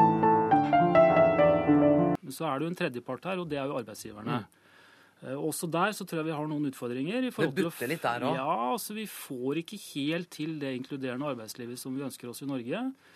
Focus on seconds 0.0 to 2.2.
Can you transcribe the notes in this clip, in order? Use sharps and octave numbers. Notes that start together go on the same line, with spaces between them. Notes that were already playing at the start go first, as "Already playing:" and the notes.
Already playing: A2 E3 A5
A3 A5
D3 G5
F5
F3
E5
E2
E5
E2 D5
D3
D5
F3